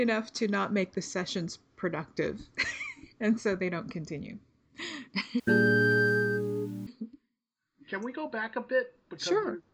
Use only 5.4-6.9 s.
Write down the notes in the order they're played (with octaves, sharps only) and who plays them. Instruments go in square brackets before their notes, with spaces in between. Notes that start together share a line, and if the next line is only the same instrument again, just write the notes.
[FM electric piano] A#2 G3 D4 [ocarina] G#4 [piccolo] G6